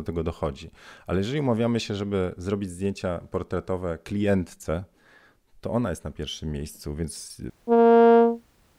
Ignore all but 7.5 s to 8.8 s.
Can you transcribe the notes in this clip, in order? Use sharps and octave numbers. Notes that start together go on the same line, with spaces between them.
A#3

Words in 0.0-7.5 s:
do tego dochodzi. Ale jeżeli umawiamy się, żeby zrobić zdjęcia portretowe klientce, to ona jest na pierwszym miejscu, więc